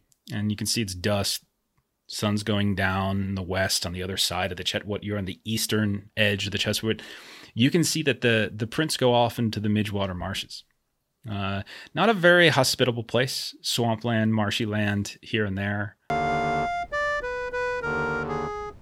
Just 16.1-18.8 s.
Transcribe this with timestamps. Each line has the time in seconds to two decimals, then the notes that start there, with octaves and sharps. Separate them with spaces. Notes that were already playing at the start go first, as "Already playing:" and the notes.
Already playing: D#2 D3 F5
16.92 D5
17.22 B4
17.52 B4
17.82 D#2 D3 A#4
18.29 G#4